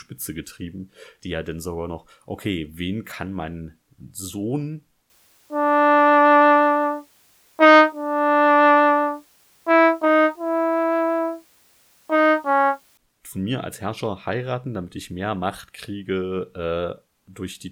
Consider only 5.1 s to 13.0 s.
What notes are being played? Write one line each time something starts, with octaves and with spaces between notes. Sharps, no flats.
D4
D#4
D4
E4
D#4
E4
D#4
C#4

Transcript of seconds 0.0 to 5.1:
Spitze getrieben, die ja dann sogar noch, okay, wen kann mein Sohn